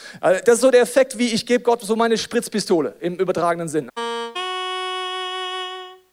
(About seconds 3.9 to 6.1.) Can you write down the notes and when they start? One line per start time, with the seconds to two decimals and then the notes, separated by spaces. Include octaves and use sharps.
3.97 A#3
4.36 F#4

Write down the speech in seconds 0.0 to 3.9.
Also das ist so der Effekt, wie ich gebe Gott so meine Spritzpistole im übertragenen Sinn.